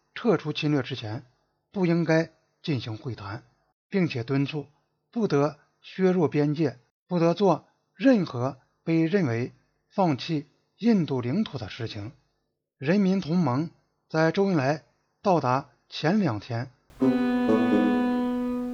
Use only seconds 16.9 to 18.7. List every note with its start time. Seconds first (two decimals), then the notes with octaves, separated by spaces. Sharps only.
17.01 C3 B3
17.48 A2
17.71 G#2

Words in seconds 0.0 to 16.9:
撤出侵略之前，不应该进行会谈，并且敦促不得削弱边界，不得做任何被认为放弃印度领土的事情。人民同盟在周恩来到达前两天，